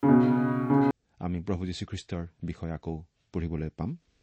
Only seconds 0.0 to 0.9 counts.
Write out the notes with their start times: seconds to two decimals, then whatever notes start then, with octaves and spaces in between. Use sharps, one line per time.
0.03 C#3
0.08 B2
0.70 C#3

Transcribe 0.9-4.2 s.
আমি প্ৰভু যীশুখ্ৰীষ্টৰ বিষয়ে আকৌ পঢ়িবলৈ পাম।